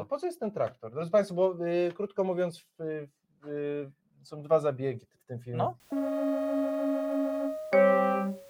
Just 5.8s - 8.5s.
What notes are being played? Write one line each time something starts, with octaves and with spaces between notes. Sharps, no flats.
C#4 D#5
G3 C4 G4 C#5